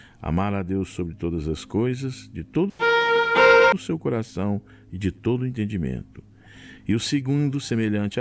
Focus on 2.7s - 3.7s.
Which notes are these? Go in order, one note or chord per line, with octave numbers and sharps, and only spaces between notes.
A#4
A#4 C5